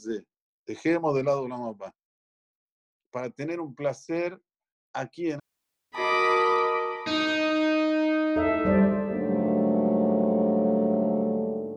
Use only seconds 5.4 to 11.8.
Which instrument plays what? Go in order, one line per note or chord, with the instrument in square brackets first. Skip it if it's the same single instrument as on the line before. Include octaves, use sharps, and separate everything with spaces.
[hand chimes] F#4 A5 [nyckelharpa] A#4 D#5 [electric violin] B5 D6
[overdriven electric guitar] D#4
[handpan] A4 E5
G3 C5 D5
[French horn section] G#2 D3 F#3 G3 A3 A#3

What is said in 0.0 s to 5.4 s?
de, dejemos de lado olamapá, para tener un placer aquí en